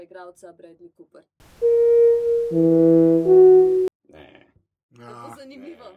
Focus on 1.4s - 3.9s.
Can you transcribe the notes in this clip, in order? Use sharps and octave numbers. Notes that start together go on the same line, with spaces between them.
A#4
E3
F#4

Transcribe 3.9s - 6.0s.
Ne. Ja, zanimivo, ne.